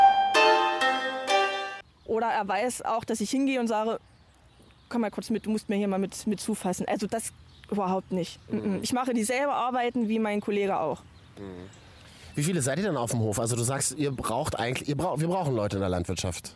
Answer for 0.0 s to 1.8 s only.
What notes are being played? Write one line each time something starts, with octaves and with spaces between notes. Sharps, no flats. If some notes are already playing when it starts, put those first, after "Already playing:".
Already playing: G5
F4 A4 D#5
C4
G4 D5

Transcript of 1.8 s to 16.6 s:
oder er weiß auch, dass ich hingehe und sage, komm mal kurz mit, du musst mir hier mal mit, mit zufassen. Also das überhaupt nicht. Mhm. Ich mache dieselbe Arbeiten wie mein Kollege auch. Wie viele seid ihr denn auf dem Hof? Also du sagst, ihr braucht eigentlich, ihr braucht, wir brauchen Leute in der Landwirtschaft.